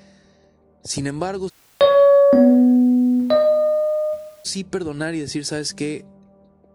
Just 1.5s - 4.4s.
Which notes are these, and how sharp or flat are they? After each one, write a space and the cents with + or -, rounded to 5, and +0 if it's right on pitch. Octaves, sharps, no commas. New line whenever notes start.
C#5 +25
B3 +10
D#5 -30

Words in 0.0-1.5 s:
Sin embargo,